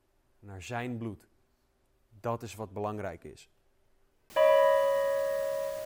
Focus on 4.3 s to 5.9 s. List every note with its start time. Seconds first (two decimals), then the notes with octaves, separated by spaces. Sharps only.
4.36 C#5 D#5 B5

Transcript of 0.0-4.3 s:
naar Zijn bloed. Dat is wat belangrijk is.